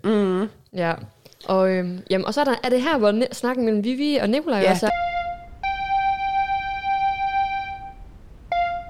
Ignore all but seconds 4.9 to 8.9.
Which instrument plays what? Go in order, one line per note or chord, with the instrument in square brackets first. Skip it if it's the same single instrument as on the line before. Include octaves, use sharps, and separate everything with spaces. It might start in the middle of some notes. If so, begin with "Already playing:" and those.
Already playing: [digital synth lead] F5
G5
F5